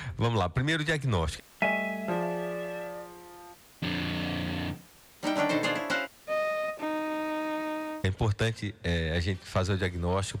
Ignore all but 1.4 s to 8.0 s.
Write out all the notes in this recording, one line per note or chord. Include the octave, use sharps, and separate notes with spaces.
G3 A3 D#5 E5 G#5 D#7
F3 G#4 D5
F2 D3
G3 D#4 E4 G5
D3 D#3 C#4 D4 G5
B2 D#4 A4 C5
D4 F4 G#4 C5 C#5
E4
C#4 E4 F#4 C5 F5 F#5
D#5
D#4